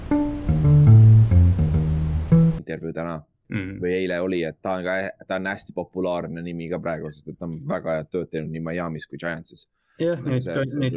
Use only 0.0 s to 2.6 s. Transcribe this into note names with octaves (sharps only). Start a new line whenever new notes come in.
D4
D#2
D3
A2
F2
D#2
D#2
E3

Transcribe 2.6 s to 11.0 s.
intervjuu täna. Mm.. või eile oli, et ta on ka, ta on hästi populaarne nimi ka praegu, sest et ta on väga head tööd teinud nii Miami's kui Giantsis. Jah, neid, neid